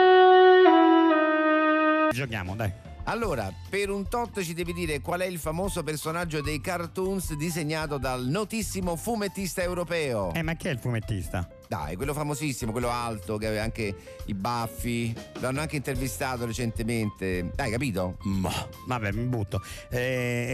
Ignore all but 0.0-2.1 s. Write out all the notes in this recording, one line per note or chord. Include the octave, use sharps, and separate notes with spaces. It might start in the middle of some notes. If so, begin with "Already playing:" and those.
Already playing: F#4
E4
D#4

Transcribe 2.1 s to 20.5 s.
giochiamo, dai. Allora, per un tot ci devi dire qual è il famoso personaggio dei cartoons disegnato dal notissimo fumettista europeo. Eh, ma chi è il fumettista? Dai, quello famosissimo, quello alto, che aveva anche i baffi. L'hanno anche intervistato recentemente. Dai, capito? Ma, vabbè, mi butto. Eh,